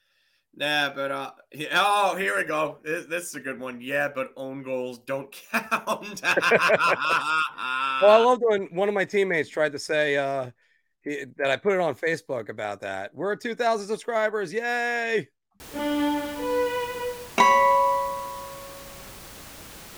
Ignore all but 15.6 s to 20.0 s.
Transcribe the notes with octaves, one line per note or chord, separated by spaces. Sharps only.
D4
B4
C#5 B5